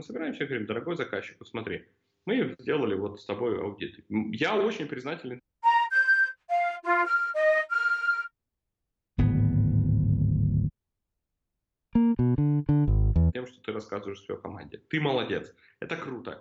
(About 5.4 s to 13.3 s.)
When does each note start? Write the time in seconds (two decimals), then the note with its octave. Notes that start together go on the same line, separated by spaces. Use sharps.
5.64 A#5
5.91 G6
6.49 F5
6.83 F4
7.05 F6
7.34 D#5
7.70 F6
9.18 D1 G#1 A2 B3
11.95 A#3
12.19 B2
12.38 D3
12.69 D3
12.88 G#1
13.16 E2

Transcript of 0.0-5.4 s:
собираемся и говорим, дорогой заказчик, вот смотри, мы сделали вот с тобой аудит. Я очень признателен